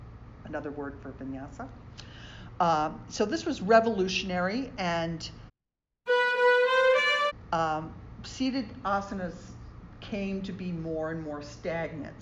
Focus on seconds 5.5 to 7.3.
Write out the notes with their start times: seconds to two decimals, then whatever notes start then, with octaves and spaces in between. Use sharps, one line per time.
6.08 B4
6.37 B4
6.66 C5
6.96 D5